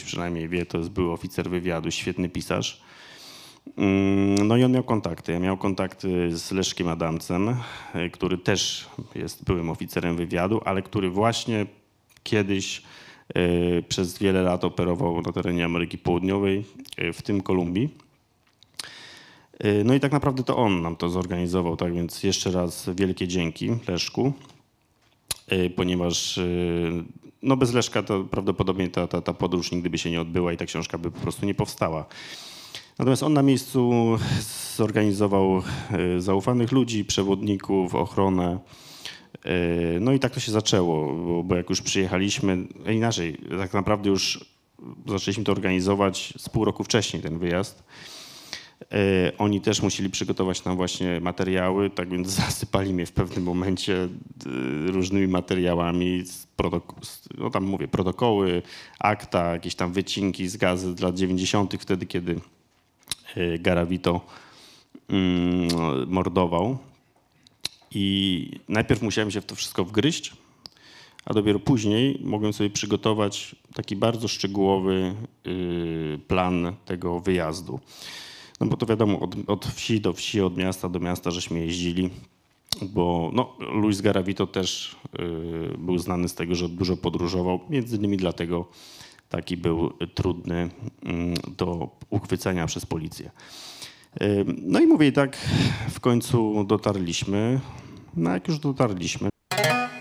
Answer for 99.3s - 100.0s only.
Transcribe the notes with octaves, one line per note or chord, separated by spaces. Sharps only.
F#3
G#3
D#3
B3